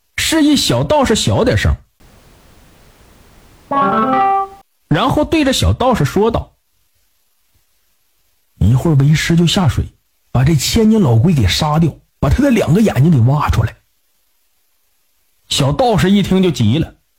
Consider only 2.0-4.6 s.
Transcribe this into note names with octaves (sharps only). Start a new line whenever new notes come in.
C#4
G3
A3
C4
G4